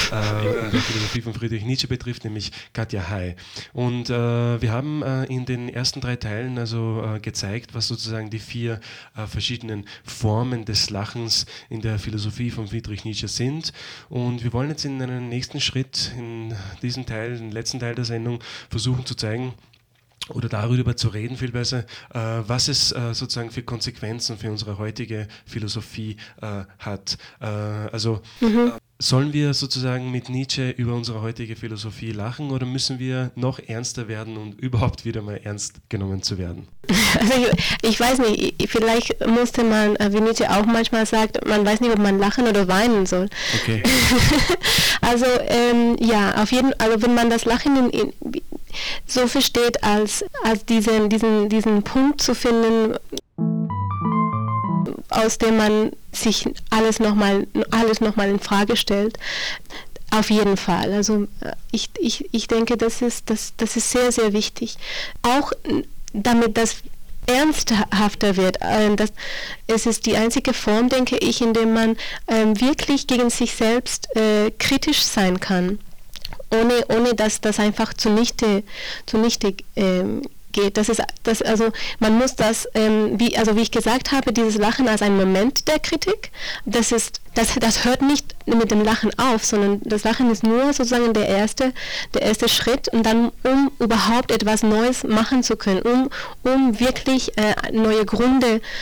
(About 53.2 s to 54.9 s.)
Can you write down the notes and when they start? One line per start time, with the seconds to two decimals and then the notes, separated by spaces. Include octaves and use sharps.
53.38 E3 A3
53.69 G2 B5
53.91 D6
54.01 E3 A3 B5
54.12 C6
54.33 A2 D6
54.48 C6
54.64 E3 G3 B5